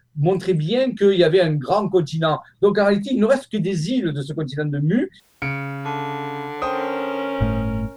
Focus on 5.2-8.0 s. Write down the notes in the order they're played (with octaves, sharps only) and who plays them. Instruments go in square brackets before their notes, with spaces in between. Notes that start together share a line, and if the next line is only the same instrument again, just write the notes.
[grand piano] C#3 C#7 D7
[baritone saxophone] D3
[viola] C#4 A#4 [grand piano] C5 G5 D#6
[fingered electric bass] G1 A2 A3